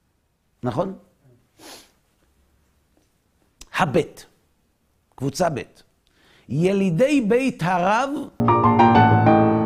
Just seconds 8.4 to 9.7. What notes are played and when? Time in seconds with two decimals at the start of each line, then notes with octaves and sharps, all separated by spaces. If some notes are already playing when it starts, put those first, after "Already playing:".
Already playing: A#1
8.48 A#2 A#5 D6
8.64 A#1 A5 C6
8.79 A#2 G5 A#5
8.95 A1 F#5 A5
9.11 A1
9.26 A2 D#5 G5